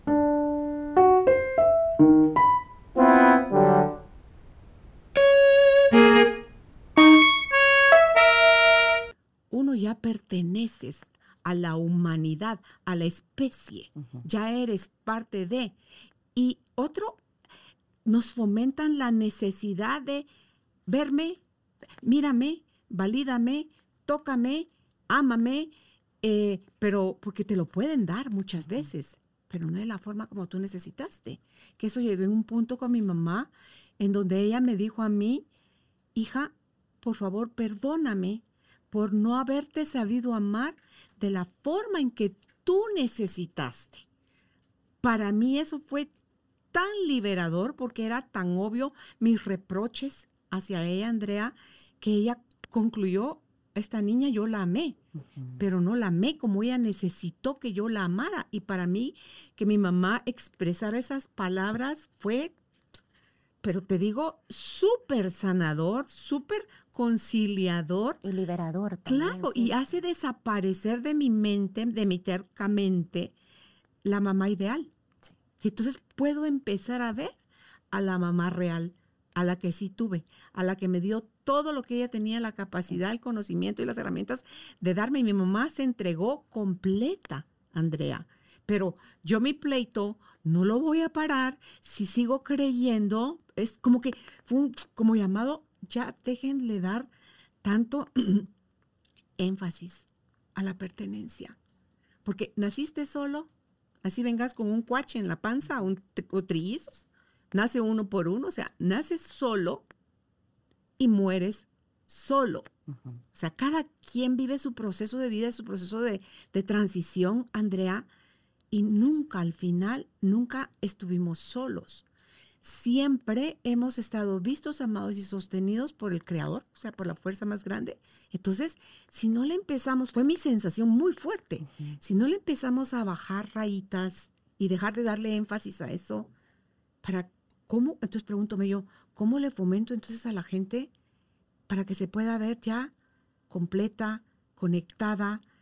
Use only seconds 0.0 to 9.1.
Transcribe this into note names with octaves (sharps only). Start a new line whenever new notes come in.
D4
F#4
C5
E5
D#3
B5
B3 C4 E4 F4
D3 F#3 G3
C#5
A#3 G#4
D#4 C#6
C#7
C#5
E5
A#4 E5